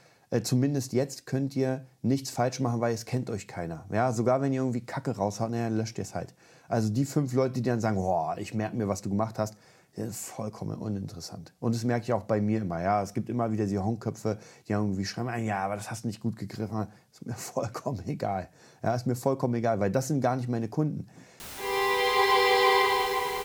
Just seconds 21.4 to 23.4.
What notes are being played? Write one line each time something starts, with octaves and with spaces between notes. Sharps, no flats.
G4 G#4 B4 B5 C6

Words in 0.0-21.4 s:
äh, zumindest jetzt könnt ihr nichts falsch machen, weil es kennt euch keiner. Ja, sogar wenn ihr irgendwie Kacke raushaut, naja, löscht ihr es halt. Also die fünf Leute, die dann sagen, boah, ich merke mir, was du gemacht hast, vollkommen uninteressant. Und das merke ich auch bei mir immer. Ja, es gibt immer wieder die Honköpfe, die irgendwie schreiben, ja, aber das hast du nicht gut gegriffen. Ist mir vollkommen egal. Ja, ist mir vollkommen egal, weil das sind gar nicht meine Kunden.